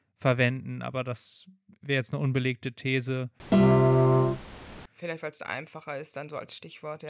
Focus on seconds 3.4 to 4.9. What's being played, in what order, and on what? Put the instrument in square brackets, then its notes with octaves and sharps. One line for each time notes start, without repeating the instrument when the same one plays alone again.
[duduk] C3 [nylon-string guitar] G3 F4 E5